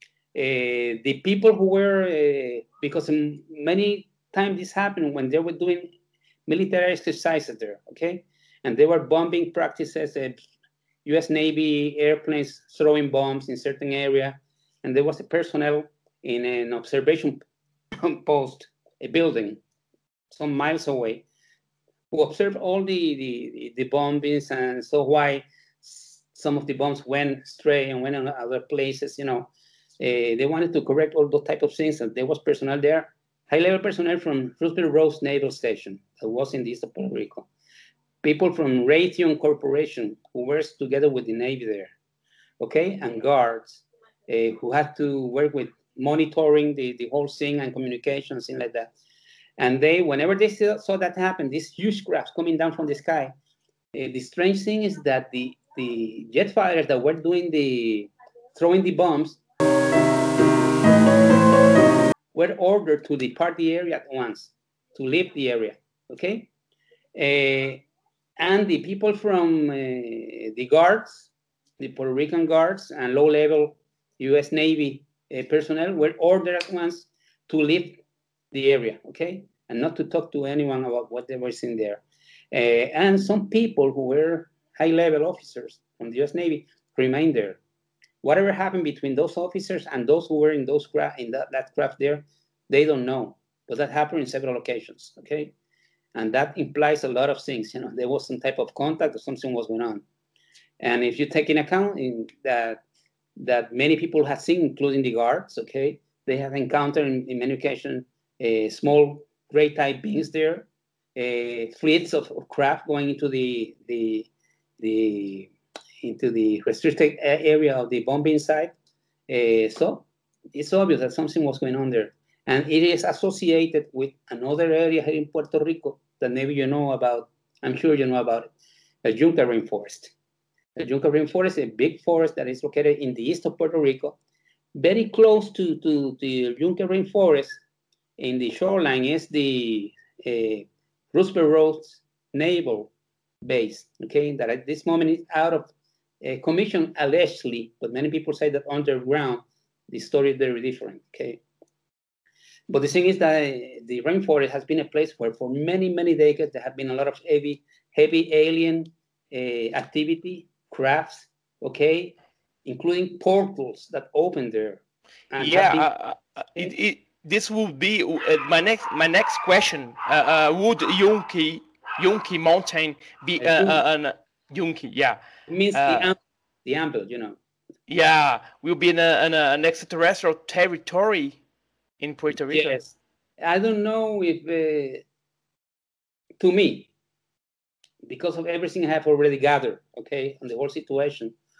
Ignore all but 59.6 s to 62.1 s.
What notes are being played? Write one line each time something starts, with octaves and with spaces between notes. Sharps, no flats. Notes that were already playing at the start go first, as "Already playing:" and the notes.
Already playing: C3 D#3 C#5
C3 D#3 E5
C3 D#3
A2 E3 D#5
C#5
A2 E3 C5
C#5
C3 D#3 D#5